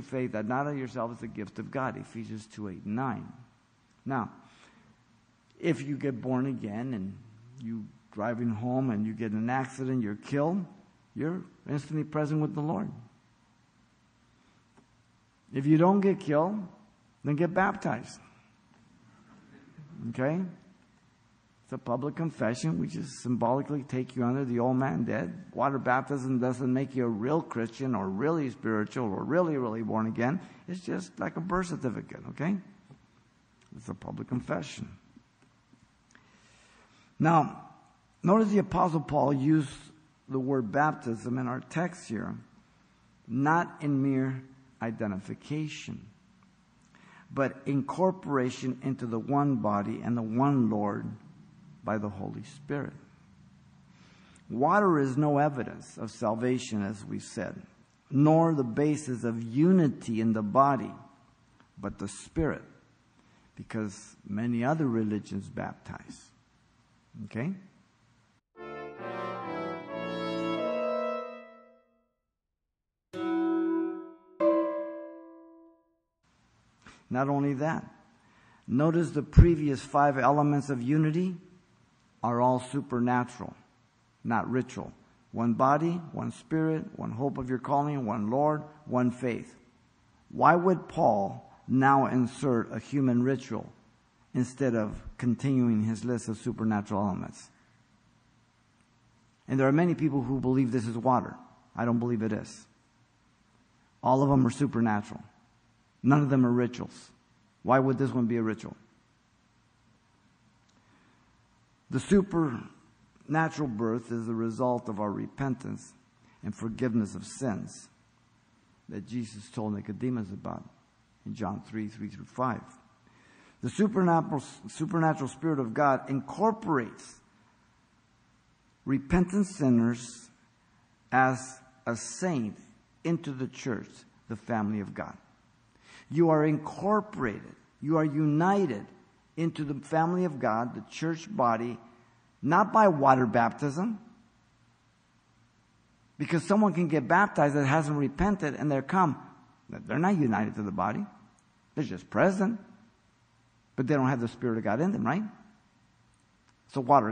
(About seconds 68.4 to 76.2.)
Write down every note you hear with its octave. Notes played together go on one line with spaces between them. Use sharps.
D2 F4 A4
A#2 F#3 G3 C4
G2 B2 E3 F#3 E4
A#1 E4 A4 C#5
A#3 B4 C5 D#5 E5
F#3 E4
E4 C5 D5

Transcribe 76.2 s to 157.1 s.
Not only that, notice the previous five elements of unity are all supernatural, not ritual. One body, one spirit, one hope of your calling, one Lord, one faith. Why would Paul now insert a human ritual instead of continuing his list of supernatural elements? And there are many people who believe this is water. I don't believe it is. All of them are supernatural. None of them are rituals. Why would this one be a ritual? The supernatural birth is the result of our repentance and forgiveness of sins that Jesus told Nicodemus about in John 3, 3 through 5. The supernatural, supernatural Spirit of God incorporates repentant sinners as a saint into the church, the family of God. You are incorporated, you are united into the family of God, the church body, not by water baptism, because someone can get baptized that hasn't repented and they're come. They're not united to the body. They're just present. But they don't have the Spirit of God in them, right? So water